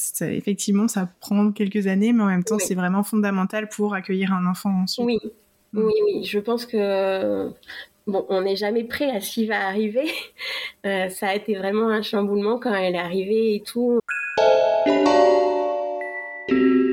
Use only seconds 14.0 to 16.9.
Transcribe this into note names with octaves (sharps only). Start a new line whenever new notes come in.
F6 F#6 G#6 D#7 E7
A4 C5 D#5 E5 G#5 A5
D4 G4 C#5 B5
F#4 D5 F5 A5 A#5 C#6
B6
C4 F#4 G4